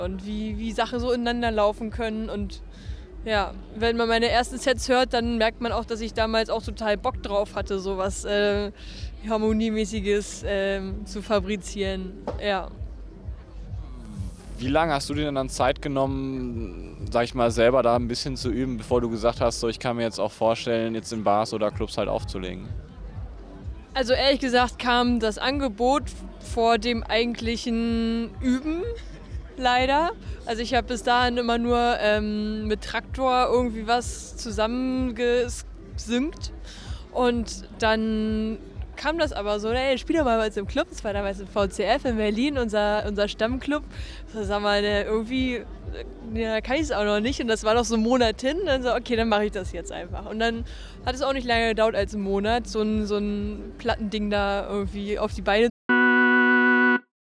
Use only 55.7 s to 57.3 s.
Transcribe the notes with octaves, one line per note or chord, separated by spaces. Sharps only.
B3 F#4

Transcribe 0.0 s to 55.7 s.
und wie, wie Sachen so ineinander laufen können und ja, wenn man meine ersten Sets hört, dann merkt man auch, dass ich damals auch total Bock drauf hatte, sowas äh, Harmoniemäßiges äh, zu fabrizieren. Ja. Wie lange hast du dir denn dann Zeit genommen, sag ich mal, selber da ein bisschen zu üben, bevor du gesagt hast, so ich kann mir jetzt auch vorstellen, jetzt in Bars oder Clubs halt aufzulegen? Also ehrlich gesagt kam das Angebot vor dem eigentlichen Üben leider. Also ich habe bis dahin immer nur ähm, mit Traktor irgendwie was zusammengesynkt. Und dann kam das aber so, ey, spiel doch mal bei uns im Club. Das war damals im VCF in Berlin, unser, unser Stammclub. So, sag mal, ne, irgendwie ja, kann ich es auch noch nicht. Und das war noch so ein Monat hin. Dann so, okay, dann mache ich das jetzt einfach. Und dann hat es auch nicht lange gedauert als einen Monat, so ein, so ein Plattending da irgendwie auf die Beine